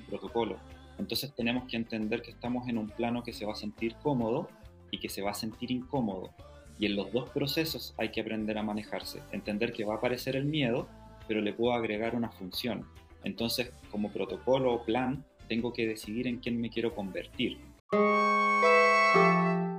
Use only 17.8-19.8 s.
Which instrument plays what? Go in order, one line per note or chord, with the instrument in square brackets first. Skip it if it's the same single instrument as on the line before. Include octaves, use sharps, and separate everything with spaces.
[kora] G#3 [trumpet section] C5 G5 C#6
[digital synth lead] B4 [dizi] E5
[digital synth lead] F3 [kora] G4 A4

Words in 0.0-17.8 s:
protocolo. Entonces tenemos que entender que estamos en un plano que se va a sentir cómodo y que se va a sentir incómodo. Y en los dos procesos hay que aprender a manejarse, entender que va a aparecer el miedo, pero le puedo agregar una función. Entonces, como protocolo o plan, tengo que decidir en quién me quiero convertir.